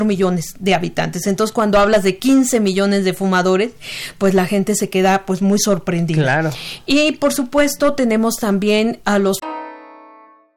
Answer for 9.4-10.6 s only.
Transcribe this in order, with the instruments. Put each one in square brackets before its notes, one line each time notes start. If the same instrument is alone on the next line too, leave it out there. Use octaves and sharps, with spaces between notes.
[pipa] A3 B3 C#4 D#4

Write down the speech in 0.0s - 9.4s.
millones de habitantes. Entonces, cuando hablas de 15 millones de fumadores, pues la gente se queda pues muy sorprendida. Claro. Y por supuesto, tenemos también a los